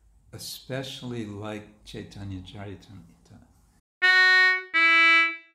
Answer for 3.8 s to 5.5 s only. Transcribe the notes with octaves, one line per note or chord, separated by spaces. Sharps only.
F#4
E4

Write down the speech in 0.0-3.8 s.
especially like Chaitanya Charitamrita,